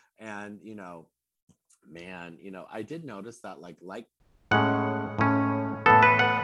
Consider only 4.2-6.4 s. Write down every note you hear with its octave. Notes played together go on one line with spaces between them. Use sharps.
A2 G#3 C#4 F#5
A2 G#3 C#4
A2 E3 B3 A4
B4
F#5